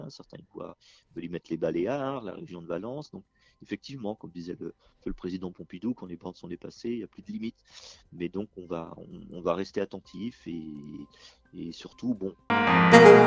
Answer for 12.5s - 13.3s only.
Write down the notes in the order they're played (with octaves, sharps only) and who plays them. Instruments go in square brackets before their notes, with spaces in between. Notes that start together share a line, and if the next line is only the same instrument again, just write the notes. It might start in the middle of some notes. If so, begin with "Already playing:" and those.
Already playing: [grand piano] G#2 A#3
F2
[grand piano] B2 [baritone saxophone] A#3
[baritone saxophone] G#3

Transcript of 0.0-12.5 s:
Hein. Certains voient veulent y mettre les Baléares, la région de Valence. Donc effectivement, comme disait le, président Pompidou, quand les bornes sont dépassées, il n'y a plus de limites. Mais donc on va, on, va rester attentif et, surtout, bon,